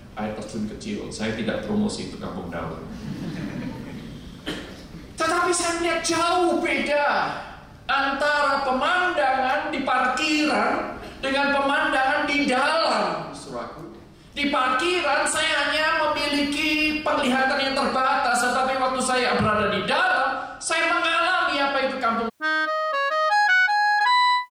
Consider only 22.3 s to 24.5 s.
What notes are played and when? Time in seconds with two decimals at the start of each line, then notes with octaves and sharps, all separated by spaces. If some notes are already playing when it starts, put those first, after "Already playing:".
22.42 D#4
22.67 D#5
22.93 C#5
23.11 D#5
23.31 G#5
23.49 F#5
23.68 G#5
24.00 G#5
24.06 B5